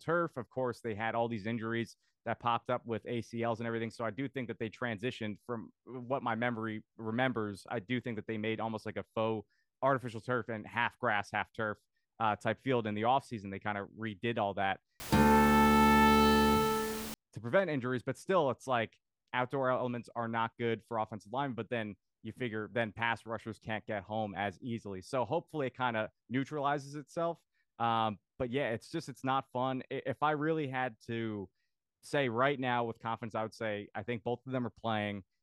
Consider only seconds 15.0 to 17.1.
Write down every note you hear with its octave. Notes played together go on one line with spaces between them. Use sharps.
D2 A4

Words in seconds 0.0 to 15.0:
turf. Of course, they had all these injuries that popped up with ACLs and everything. So I do think that they transitioned from what my memory remembers. I do think that they made almost like a faux artificial turf and half grass, half turf uh, type field in the offseason. They kind of redid all that